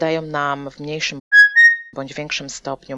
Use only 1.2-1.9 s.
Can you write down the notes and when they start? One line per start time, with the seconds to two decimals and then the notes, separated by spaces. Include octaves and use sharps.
1.32 G#6
1.56 A#6